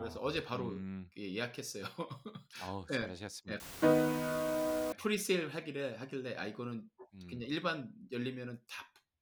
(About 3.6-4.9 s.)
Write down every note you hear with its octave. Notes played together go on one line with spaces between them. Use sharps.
D#3 B3 D#4 B4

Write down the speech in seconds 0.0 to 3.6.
그래서 아, 어제 바로 음, 예, 예약했어요. 아우 예, 잘하셨습니다.